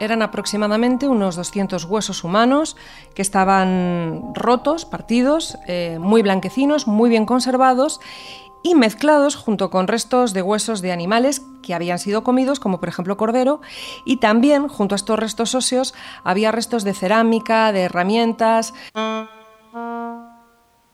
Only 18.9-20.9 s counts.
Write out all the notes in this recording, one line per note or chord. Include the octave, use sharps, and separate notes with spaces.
A3
A#3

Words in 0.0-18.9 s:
Eran aproximadamente unos 200 huesos humanos que estaban rotos, partidos, eh, muy blanquecinos, muy bien conservados y mezclados junto con restos de huesos de animales que habían sido comidos, como por ejemplo cordero, y también junto a estos restos óseos había restos de cerámica, de herramientas,